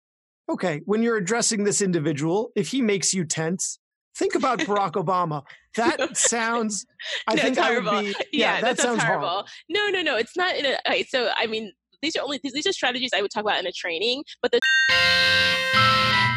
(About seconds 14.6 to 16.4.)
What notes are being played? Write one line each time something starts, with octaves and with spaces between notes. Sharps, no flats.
G6 A#6 F7
A4 C5 F5
A#2 G#3 E6 C7
B5